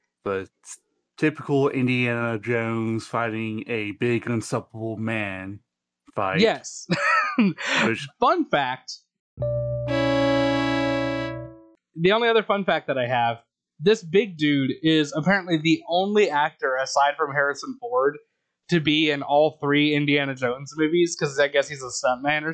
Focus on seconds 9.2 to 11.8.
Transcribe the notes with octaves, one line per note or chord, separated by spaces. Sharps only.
C2 B2 D5
C#4 E4 C#5